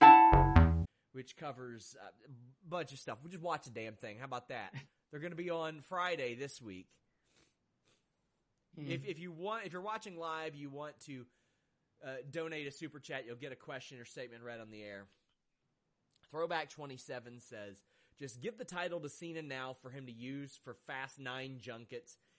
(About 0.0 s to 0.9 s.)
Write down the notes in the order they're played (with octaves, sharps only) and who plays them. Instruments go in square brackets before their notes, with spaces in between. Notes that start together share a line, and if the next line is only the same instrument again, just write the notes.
[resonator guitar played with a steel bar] E4 F#5 A5
[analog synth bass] F#1
E2